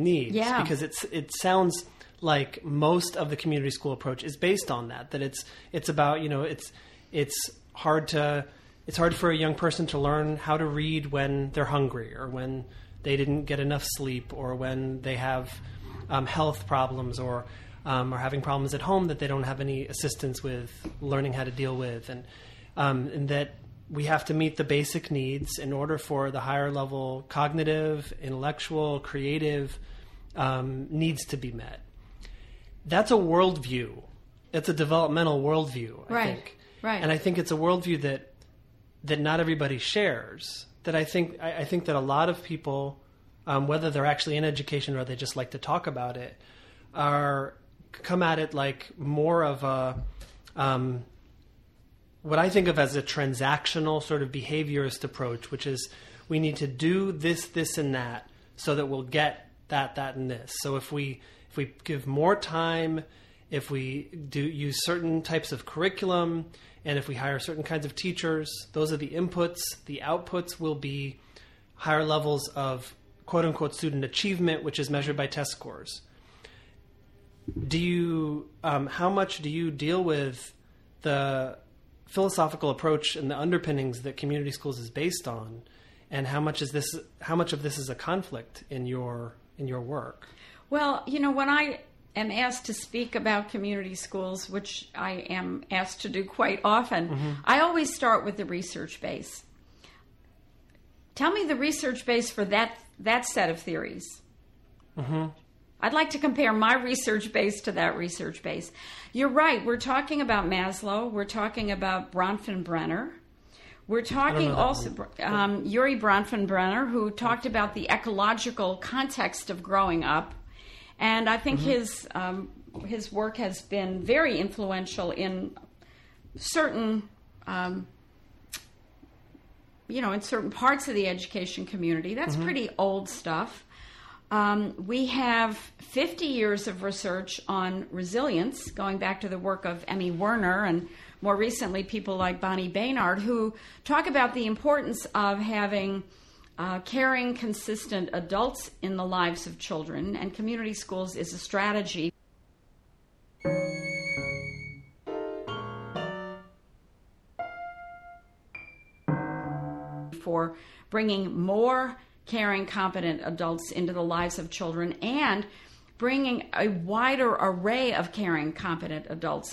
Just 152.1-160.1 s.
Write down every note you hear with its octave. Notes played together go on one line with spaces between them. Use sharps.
D#3 F3 C#5 C#7
D1 A#1 C#3
D#4 F4 G4 A4 A#4
D#1 G#3 C#6 F6 F7 G7
F#3 D5 F7
F5
D7
G#1
D2